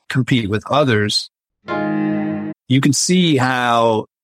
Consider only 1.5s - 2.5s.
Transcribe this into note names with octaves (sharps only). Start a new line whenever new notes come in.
G#2 D#3 G#3 F4